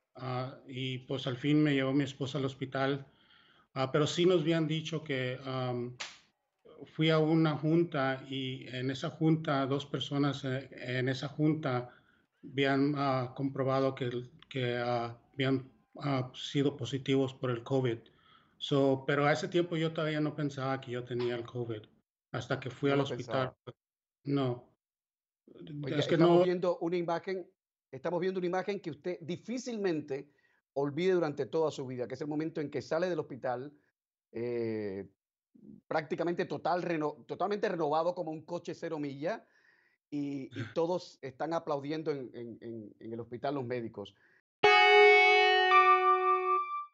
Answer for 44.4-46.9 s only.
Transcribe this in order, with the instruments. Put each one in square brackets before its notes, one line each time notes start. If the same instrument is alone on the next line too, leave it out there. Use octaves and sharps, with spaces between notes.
[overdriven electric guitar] F#4 [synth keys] G#4
[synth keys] D6